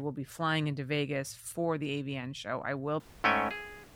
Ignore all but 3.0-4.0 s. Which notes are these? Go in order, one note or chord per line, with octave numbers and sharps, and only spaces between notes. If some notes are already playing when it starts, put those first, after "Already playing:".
G#2 A3 C#4 C#5 G5 G#5
G#4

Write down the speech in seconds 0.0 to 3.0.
will be flying into Vegas for the AVN show. I will